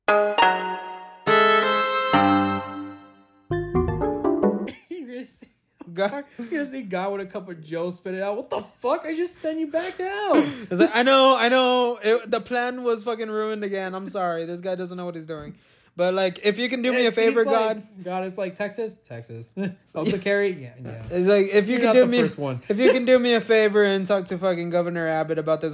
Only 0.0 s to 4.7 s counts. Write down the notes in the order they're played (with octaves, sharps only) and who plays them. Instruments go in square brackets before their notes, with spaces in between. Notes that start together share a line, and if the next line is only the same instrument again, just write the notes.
[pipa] G#3
F#3 A#5
[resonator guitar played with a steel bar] G#3 [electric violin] A4 E5
[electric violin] C5 E6
[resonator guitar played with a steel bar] G2
[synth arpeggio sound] G#1 F4 G6 A6
A1 E2 F#4 C6 D6
G#1 A#3 A5
D4 G#4 A4 G#5
D4 E4 F4 G4
G3 G#3 F#4 A4 B4